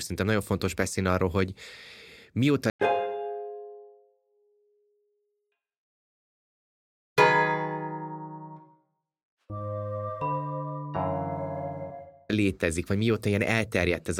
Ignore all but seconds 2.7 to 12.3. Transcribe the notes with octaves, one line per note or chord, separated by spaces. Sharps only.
G#4 C5 F5 G#5
D#3 F#3 G#4 B4
G#2 C5 D#5 D6
D3 B5
F#2 E3 C#5 F5 A#5